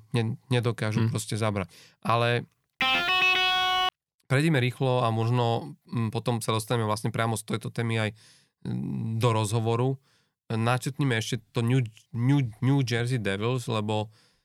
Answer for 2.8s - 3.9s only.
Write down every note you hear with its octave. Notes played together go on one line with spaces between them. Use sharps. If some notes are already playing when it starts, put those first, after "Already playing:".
C4
F4
F#4
F#4
F#4